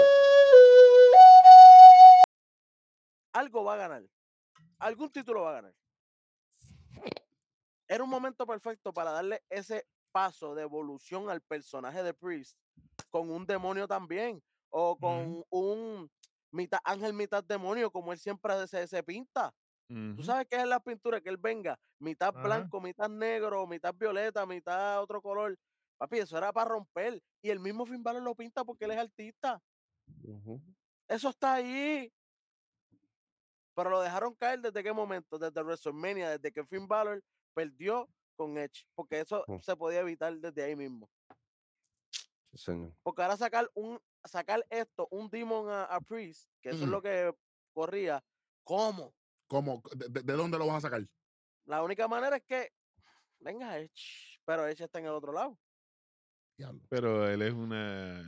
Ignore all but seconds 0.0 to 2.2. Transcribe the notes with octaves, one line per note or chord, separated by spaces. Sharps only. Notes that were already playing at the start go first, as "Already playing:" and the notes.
Already playing: C#5
B4
F#5
F#5